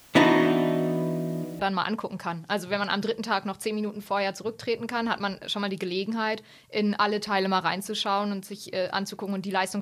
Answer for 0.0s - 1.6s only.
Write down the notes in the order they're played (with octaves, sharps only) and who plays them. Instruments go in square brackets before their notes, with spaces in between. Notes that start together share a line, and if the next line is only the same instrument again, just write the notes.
[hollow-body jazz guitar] E3 B3 D4 D#4 F#4